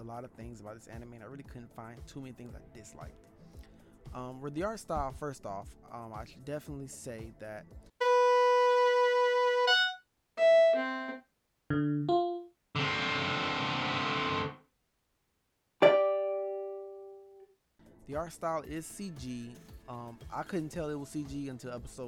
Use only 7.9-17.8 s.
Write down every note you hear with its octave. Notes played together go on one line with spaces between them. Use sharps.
B4
F#5
E5
C4
D3
F4
D3 C4
G4 D5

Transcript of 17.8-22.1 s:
the art style is CG. Um, I couldn't tell it was CG until episode